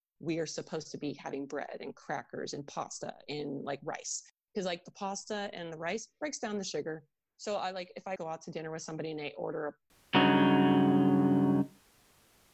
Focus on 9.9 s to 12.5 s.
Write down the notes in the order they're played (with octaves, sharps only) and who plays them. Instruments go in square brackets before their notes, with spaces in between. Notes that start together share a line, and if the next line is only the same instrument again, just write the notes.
[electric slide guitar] G2 C#3 F#3 D#4 F#4